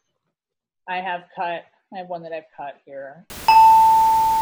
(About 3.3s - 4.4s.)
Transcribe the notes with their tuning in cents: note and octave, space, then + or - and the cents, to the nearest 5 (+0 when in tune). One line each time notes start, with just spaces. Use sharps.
A5 +20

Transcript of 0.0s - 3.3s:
I have cut. I have one that I've cut here.